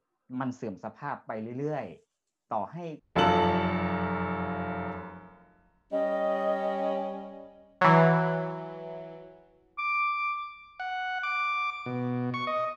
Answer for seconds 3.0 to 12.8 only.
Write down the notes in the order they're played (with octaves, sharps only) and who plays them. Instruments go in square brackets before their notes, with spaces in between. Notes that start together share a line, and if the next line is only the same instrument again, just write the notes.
[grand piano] F1 F#2 F4 A4 A5 F#7
[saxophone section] G3 C#4 [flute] D#5
[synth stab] E3 F#3
[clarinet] D6
[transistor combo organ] F#5
D6
B2
C#6
D#5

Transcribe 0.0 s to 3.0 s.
มันเสื่อมสภาพไปเรื่อยๆต่อให้